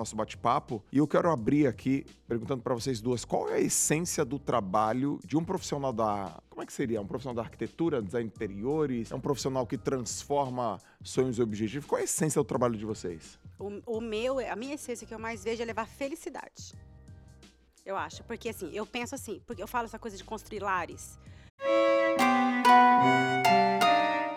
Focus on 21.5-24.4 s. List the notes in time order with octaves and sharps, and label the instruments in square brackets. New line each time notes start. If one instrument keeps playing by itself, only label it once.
[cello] E4 C#5
[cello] B3 [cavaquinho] G4 C5 D6
[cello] B3 [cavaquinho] F#4 B4
[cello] C3 F#5
[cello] G3 [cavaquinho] F5 A5
[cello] D4 D#4 [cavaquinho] F5 D#6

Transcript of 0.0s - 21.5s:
nosso bate-papo e eu quero abrir aqui perguntando pra vocês duas qual é a essência do trabalho de um profissional da. Como é que seria? Um profissional da arquitetura, design de interiores? É um profissional que transforma sonhos e objetivos? Qual é a essência do trabalho de vocês? O, o meu, a minha essência que eu mais vejo é levar felicidade. Eu acho. Porque assim, eu penso assim, porque eu falo essa coisa de construir lares.